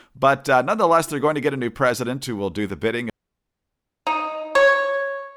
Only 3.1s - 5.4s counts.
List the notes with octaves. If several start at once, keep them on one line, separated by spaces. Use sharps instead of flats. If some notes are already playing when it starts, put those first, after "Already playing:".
D#4
C#5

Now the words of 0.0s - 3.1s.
But uh, nonetheless, they're going to get a new president who will do the bidding